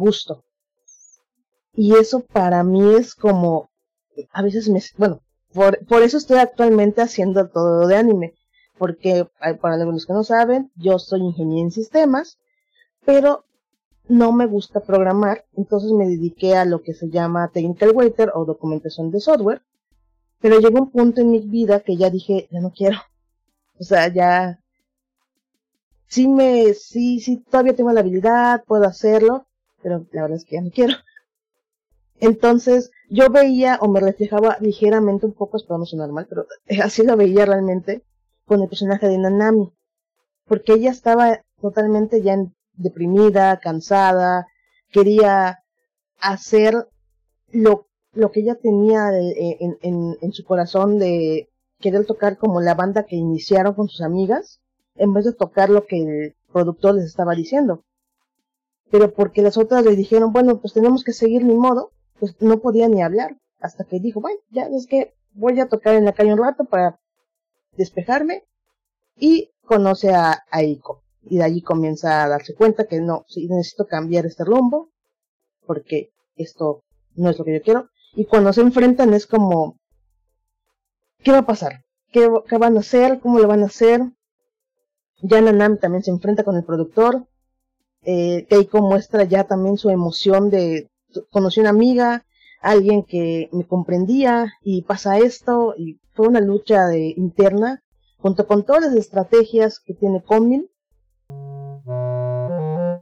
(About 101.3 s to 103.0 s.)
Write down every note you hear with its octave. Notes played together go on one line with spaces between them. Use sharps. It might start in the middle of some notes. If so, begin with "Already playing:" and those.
Already playing: C#3
B2
F3
D#3
F3